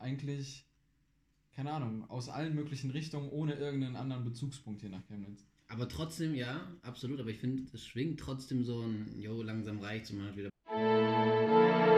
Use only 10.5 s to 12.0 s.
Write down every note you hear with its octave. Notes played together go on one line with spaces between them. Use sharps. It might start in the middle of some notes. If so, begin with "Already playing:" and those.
A#2 A3 E4 A4
D3 F3 A#3 E4 A4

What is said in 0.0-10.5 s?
eigentlich, keine Ahnung, aus allen möglichen Richtungen, ohne irgendeinen anderen Bezugspunkt hier nach Chemnitz. Aber trotzdem, ja, absolut. Aber ich finde, es schwingt trotzdem so ein, jo, langsam reicht's und man hat wieder